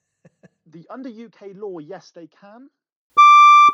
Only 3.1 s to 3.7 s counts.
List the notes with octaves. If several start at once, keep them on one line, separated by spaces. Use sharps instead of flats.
D6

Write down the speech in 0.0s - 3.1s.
the under UK law, yes, they can.